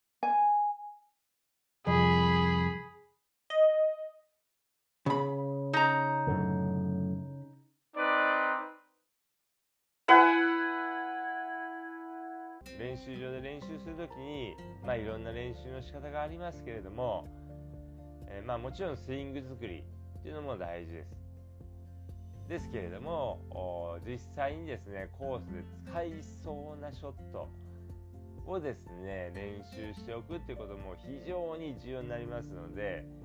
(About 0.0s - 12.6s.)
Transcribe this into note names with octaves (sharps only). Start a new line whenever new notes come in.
G#5
C2 F2 G#4 B5
D#5
C#3 B5
D#4 A#5
F#2 A2 D3
C4 D#4 B4 D5
E4 B4 F#5 G#5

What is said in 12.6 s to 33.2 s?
練習場で練習するときに、まあ、いろんな練習の仕方がありますけれども、えー、まあ、もちろんスイング作りっていうのも大事です。ですけれども実際にですねコースで使いそうなショットをですね練習しておくっていうことも非常に重要になりますので、